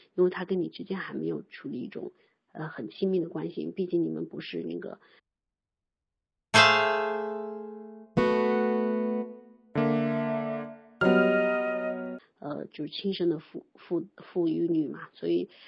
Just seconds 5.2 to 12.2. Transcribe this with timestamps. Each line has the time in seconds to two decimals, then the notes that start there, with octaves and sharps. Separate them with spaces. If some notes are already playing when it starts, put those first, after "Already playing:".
6.54 A3 G#4 C5 E5 F5
8.17 A3 B3 F#4
9.75 D3 A#3 E5
11.01 F#3 G3 B3 D#5 F6